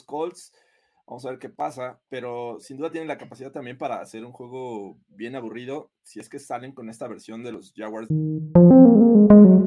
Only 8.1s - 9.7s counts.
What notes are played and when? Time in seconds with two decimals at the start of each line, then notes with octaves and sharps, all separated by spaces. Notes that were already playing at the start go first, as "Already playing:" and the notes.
Already playing: D#3
8.55 F3
8.71 C4
8.85 A#3
8.95 G#3
9.01 A#3
9.15 G#3
9.30 G#3
9.45 F#3